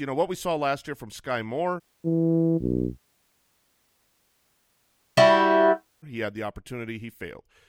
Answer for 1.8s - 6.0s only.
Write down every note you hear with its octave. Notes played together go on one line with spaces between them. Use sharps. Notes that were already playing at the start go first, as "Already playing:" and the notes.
E3
B1
G3 E4 F#4